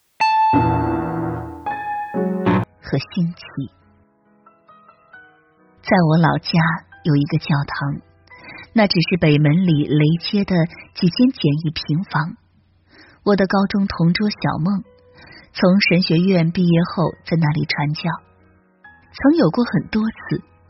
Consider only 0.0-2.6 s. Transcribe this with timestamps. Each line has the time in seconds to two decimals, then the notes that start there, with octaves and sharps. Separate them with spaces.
0.21 A5
0.53 A#1 E2
1.66 G#5 A6
2.14 F#3 G#3 F#4
2.46 A#1 G2 F3 F#3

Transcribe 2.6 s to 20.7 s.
和新奇。在我老家有一个教堂，那只是北门里雷街的几间简易平房。我的高中同桌小梦，从神学院毕业后在那里传教，曾有过很多次。